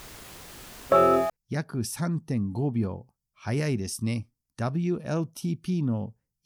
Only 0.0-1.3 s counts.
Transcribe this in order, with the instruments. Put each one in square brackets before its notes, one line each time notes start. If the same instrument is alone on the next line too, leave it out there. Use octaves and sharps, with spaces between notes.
[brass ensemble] F2 C3 [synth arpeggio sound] C#5 [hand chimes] E5 G#5 D#6 [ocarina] E6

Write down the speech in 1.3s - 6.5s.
約3.5秒。早いですね。WLTP の